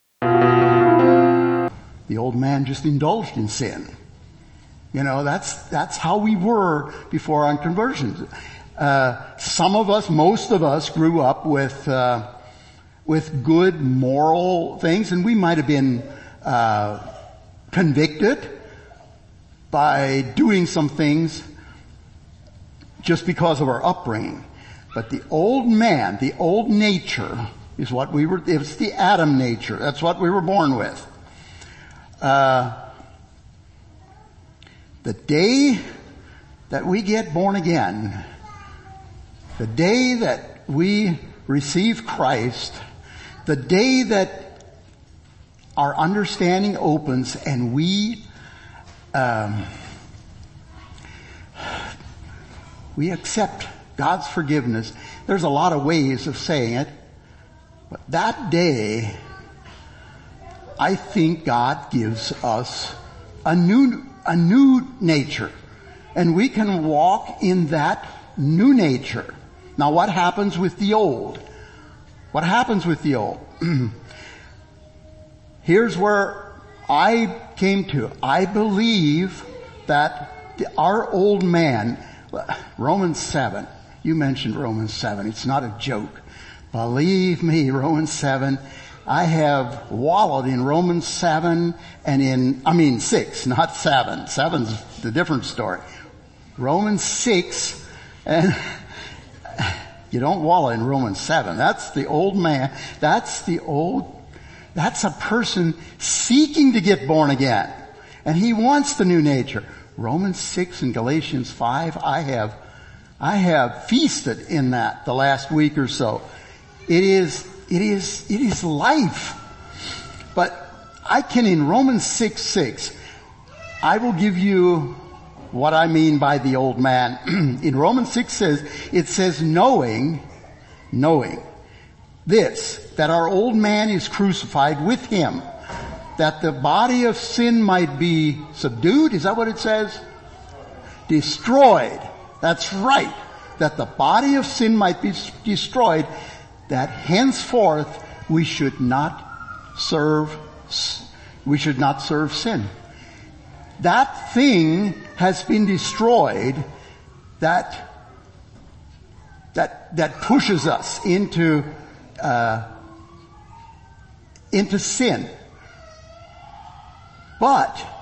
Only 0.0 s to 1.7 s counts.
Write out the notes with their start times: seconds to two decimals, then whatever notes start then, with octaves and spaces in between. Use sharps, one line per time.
0.22 B2 F4
0.35 F#4
0.41 B2
0.48 F4
0.61 B2
0.73 F4
0.81 B2
0.86 E4
0.99 C4 F4